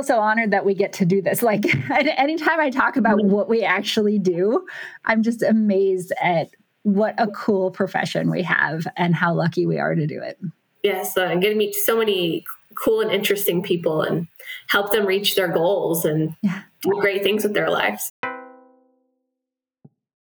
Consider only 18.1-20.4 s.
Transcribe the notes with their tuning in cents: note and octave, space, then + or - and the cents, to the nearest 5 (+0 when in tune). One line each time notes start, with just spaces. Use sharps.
C4 -15 E4 +0 B4 +0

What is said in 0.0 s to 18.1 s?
so honored that we get to do this like anytime i talk about what we actually do i'm just amazed at what a cool profession we have and how lucky we are to do it yes uh, getting to meet so many cool and interesting people and help them reach their goals and yeah. do great things with their lives.